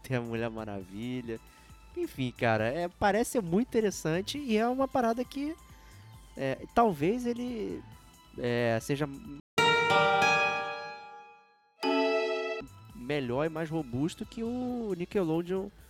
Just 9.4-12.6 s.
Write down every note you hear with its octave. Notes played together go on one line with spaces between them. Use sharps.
A#4
G3
G#5
C#4 F#4 A4 E5 G#5 A5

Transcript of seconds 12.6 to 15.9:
melhor e mais robusto que o Nickelodeon